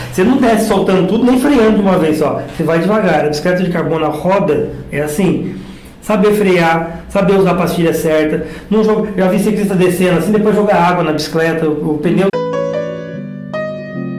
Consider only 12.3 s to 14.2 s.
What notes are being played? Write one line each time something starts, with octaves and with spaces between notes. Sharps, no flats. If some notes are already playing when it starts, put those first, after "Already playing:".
E3 A3 C#4 B4
C#5
D5
D3 G3 B3
D#5
C#3 F#3 A3 C4 F4